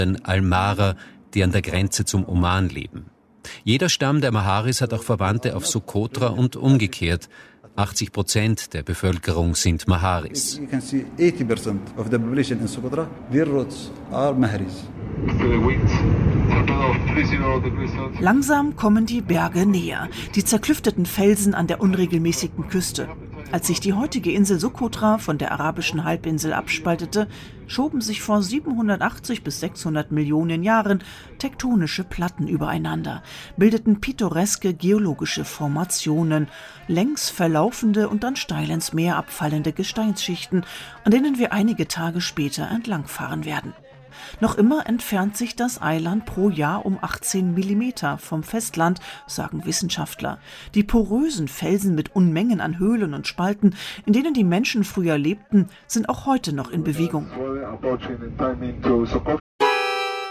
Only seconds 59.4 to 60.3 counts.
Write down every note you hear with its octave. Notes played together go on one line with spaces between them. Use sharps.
G4 G#4 B4 E6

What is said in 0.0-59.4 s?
den Almara, die an der Grenze zum Oman leben. Jeder Stamm der Maharis hat auch Verwandte auf Sokotra und umgekehrt. 80 Prozent der Bevölkerung sind Maharis. Langsam kommen die Berge näher, die zerklüfteten Felsen an der unregelmäßigen Küste. Als sich die heutige Insel Sokotra von der arabischen Halbinsel abspaltete, schoben sich vor 780 bis 600 Millionen Jahren tektonische Platten übereinander, bildeten pittoreske geologische Formationen, längs verlaufende und dann steil ins Meer abfallende Gesteinsschichten, an denen wir einige Tage später entlangfahren werden. Noch immer entfernt sich das Eiland pro Jahr um 18 Millimeter vom Festland, sagen Wissenschaftler. Die porösen Felsen mit Unmengen an Höhlen und Spalten, in denen die Menschen früher lebten, sind auch heute noch in Bewegung.